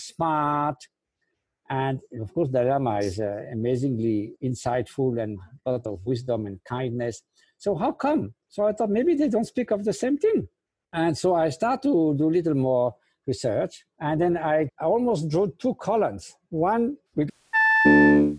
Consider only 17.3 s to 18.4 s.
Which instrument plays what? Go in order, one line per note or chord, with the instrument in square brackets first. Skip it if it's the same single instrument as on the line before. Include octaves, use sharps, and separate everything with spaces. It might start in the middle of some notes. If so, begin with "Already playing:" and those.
[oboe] A5
[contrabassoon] D2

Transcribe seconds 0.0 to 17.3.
smart. And of course, the Lama is uh, amazingly insightful and a lot of wisdom and kindness. So how come? So I thought maybe they don't speak of the same thing. And so I start to do a little more research. And then I, almost drew two columns, one with